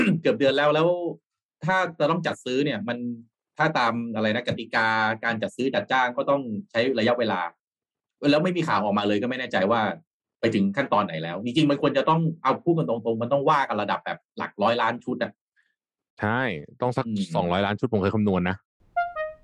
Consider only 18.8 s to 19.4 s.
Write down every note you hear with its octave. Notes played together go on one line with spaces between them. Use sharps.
F5
D#5